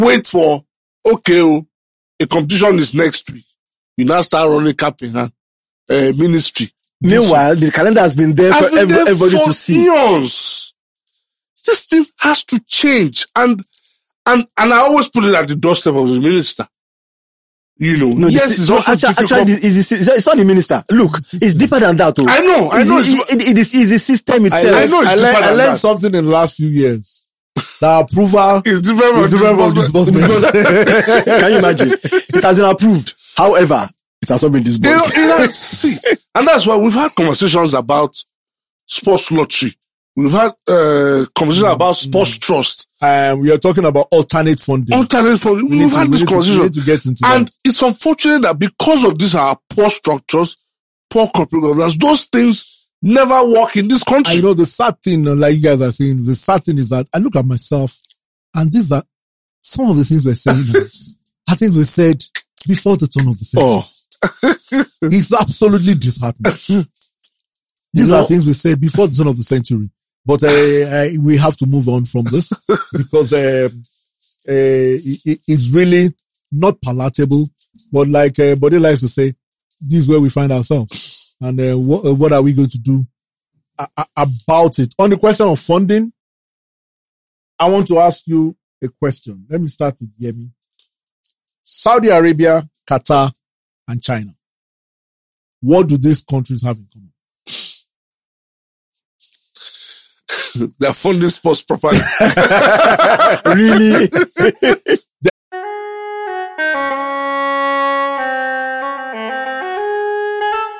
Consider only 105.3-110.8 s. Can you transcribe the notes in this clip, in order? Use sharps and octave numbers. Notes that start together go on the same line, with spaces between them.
F#4
G#4
F#4
D#4
C#4
C#4
C4
C#4
C4
A3
C4
C4
F#4
G#4
G#4
A4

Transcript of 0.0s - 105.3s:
wait for, okay, oh, a competition is next week. You now start running cap in hand, uh, ministry. Meanwhile, the calendar has been there Has for been every, there everybody for to see. eons. This thing has to change. And, and, and I always put it at the doorstep of the minister. You know, No, the yes, sy- it's no, also actually, difficult. actually, it's, the sy- it's not the minister. Look, it's deeper than that. Oh. I know, I it's, know. It's, it, it is, it's the system I, itself. learned, know it's I learned, different I learned that. something in the last few years. The approval different is different from disbursement. disbursement. Can you imagine? It has been approved. However, it has not been You know, disbursed. you know, see, and that's why we've had conversations about sports lottery. We've had uh, conversations about sports trust. um, we are talking about alternate funding. Alternate for We we've to- had this to- conversation, need to get into and that. it's unfortunate that because of these our poor structures, poor corporate governance, those things never work in this country. you know, the sad thing, uh, like you guys are saying, the sad thing is that I look at myself and these are some of the things we're saying are things we said before the turn of the century. Oh, it's absolutely disheartening. These know- are things we said before the turn of the century, but uh, uh, we have to move on from this because um, uh, it, it- it's really not palatable. But like uh, Bode likes to say, this is where we find ourselves, and uh, what, uh, what are we going to do a- a- about it? On the question of funding, I want to ask you a question. Let me start with Yemi. Saudi Arabia, Qatar, and China. What do these countries have in common? They're funding sports properly. really? they